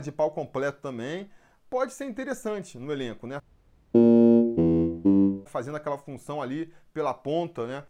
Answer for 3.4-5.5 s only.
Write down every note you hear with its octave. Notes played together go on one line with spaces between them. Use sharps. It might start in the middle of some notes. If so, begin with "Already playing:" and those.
A#2
E2
G2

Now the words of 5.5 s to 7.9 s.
Fazendo aquela função ali pela ponta, né?